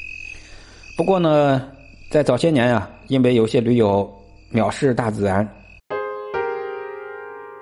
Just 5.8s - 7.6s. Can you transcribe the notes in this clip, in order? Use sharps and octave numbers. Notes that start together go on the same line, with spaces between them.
G#4 C5
G4 A#4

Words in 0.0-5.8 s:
不过呢，在早些年呀，因为有些驴友藐视大自然，